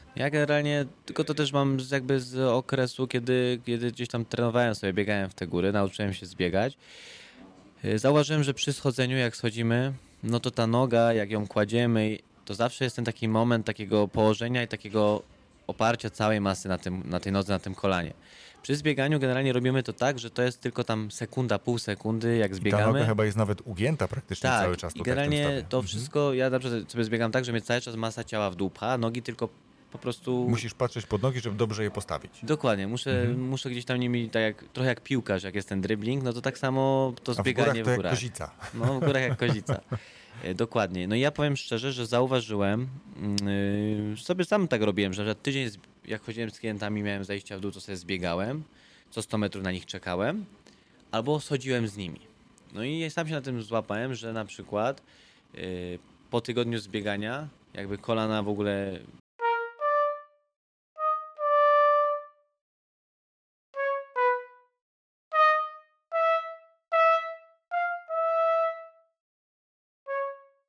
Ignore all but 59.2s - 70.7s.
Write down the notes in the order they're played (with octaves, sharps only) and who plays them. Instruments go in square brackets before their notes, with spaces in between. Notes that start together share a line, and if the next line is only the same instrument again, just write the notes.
[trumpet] A#4
D5
D#5
D5
C#5
B4
D#5
E5
E5
F5
E5
C#5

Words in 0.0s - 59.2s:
Ja generalnie, tylko to też mam jakby z okresu, kiedy, kiedy gdzieś tam trenowałem sobie, biegałem w te góry, nauczyłem się zbiegać. Y, Zauważyłem, że przy schodzeniu, jak schodzimy, no to ta noga, jak ją kładziemy, to zawsze jest ten taki moment takiego położenia i takiego oparcia całej masy na, tym, na tej nodze, na tym kolanie. Przy zbieganiu generalnie robimy to tak, że to jest tylko tam sekunda, pół sekundy, jak I ta zbiegamy. noga chyba jest nawet ugięta praktycznie tak, cały czas. i tym generalnie to Mhm. wszystko, ja na przykład sobie zbiegam tak, że mnie cały czas masa ciała w dół pcha, nogi tylko po prostu... Musisz patrzeć pod nogi, żeby dobrze je postawić. Dokładnie, muszę, Mhm. muszę gdzieś tam nimi, tak jak, trochę jak piłkarz, jak jest ten dribbling, no to tak samo to A w górach zbieganie to w jak górach. kozica. No, w górach jak kozica. E, Dokładnie. No i ja powiem szczerze, że zauważyłem, yy, sobie sam tak robiłem, że tydzień, jak chodziłem z klientami, miałem zajścia w dół, to sobie zbiegałem, co 100 metrów na nich czekałem, albo schodziłem z nimi. No i sam się na tym złapałem, że na przykład yy, po tygodniu zbiegania, jakby kolana w ogóle